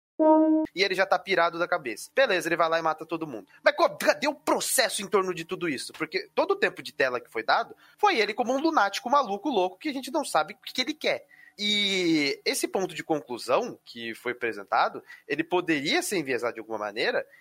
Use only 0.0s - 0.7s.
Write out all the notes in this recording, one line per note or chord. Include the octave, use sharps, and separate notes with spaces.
D#4